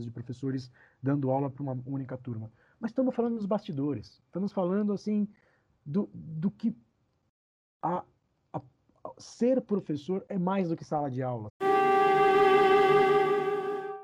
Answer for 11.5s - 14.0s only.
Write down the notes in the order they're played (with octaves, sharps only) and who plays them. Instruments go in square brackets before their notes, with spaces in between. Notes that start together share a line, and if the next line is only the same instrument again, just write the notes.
[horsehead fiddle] G4 G#4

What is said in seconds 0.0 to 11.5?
de professores dando aula para uma única turma. Mas estamos falando dos bastidores. Estamos falando assim do, do que a, a, a, ser professor é mais do que sala de aula.